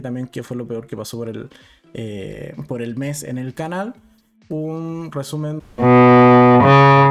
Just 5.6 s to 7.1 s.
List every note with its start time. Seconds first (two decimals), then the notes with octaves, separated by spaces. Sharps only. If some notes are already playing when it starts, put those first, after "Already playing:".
5.82 B2
6.63 C#3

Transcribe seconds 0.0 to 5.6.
También, que fue lo peor que pasó por el, eh, por el mes en el canal un resumen